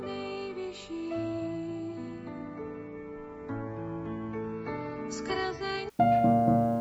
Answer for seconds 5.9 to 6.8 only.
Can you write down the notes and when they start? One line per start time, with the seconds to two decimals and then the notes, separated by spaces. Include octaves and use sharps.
5.99 A#2 F5
6.24 A#2
6.48 A#2